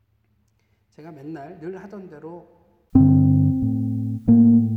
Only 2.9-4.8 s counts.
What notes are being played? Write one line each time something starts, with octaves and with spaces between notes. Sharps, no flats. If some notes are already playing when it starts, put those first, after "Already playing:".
G2 D3 C4
A2
A2 A#3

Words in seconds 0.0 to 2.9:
제가 맨날 늘 하던 대로